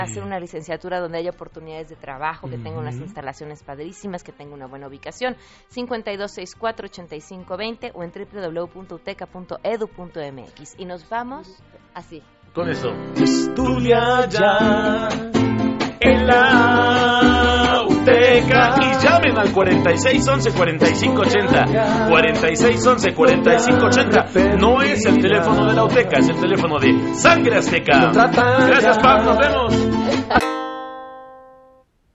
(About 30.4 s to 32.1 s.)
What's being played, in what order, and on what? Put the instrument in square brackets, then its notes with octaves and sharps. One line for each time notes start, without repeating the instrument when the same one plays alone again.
[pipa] D#3 C4